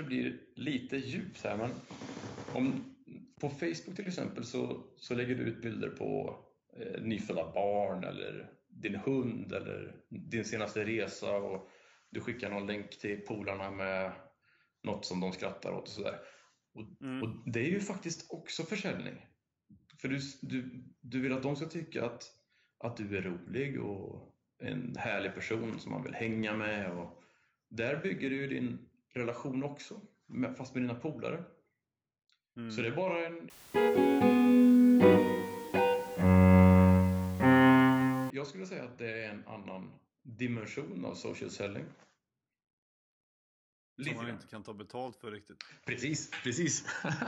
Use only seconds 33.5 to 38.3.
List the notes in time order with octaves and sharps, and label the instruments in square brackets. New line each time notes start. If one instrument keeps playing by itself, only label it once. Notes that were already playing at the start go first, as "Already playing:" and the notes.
[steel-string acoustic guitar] A#3 G#4 B4
C#4 F#4
G#3 B3
G2 F#3 G3 D#4 F#4 B4
A#4
B4 C#5 F5 G5 A#5
[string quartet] F#2
C3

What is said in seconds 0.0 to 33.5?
det blir lite djupt här men om, på Facebook till exempel så, så lägger du ut bilder på eh, nyfödda barn eller din hund eller din senaste resa och du skickar någon länk till polarna med något som de skrattar åt och sådär. Och, mm. och, det är ju faktiskt också försäljning. För du, du, du vill att de ska tycka att, att du är rolig och en härlig person som man vill hänga med. Och där bygger du din relation också, fast med dina polare. Mm. Så det är bara en,